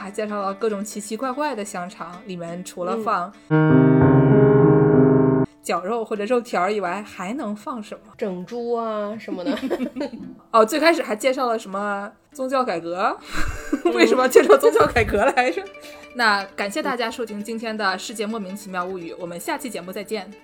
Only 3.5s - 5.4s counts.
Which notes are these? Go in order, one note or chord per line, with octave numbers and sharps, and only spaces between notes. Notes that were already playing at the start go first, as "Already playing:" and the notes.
Already playing: D#3
C3
C#2
G#3
D#3
C3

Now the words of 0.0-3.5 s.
还介绍了各种奇奇怪怪的香肠，里面除了放